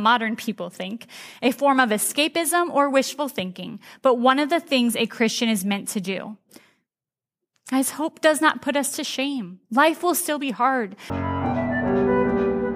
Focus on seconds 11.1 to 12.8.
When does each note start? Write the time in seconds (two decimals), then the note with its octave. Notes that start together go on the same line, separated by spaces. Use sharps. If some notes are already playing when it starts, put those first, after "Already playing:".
Already playing: F#1 F#2 C#3
11.20 B5
11.42 E1 E2 B2 G5
11.55 E5
11.69 D5
11.83 C#2 B2 G3 C#5
12.05 B4
12.25 A#1 A#2 G3 G4
12.60 B4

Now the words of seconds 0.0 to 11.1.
modern people think, a form of escapism or wishful thinking, but one of the things a Christian is meant to do. Guys, hope does not put us to shame. Life will still be hard.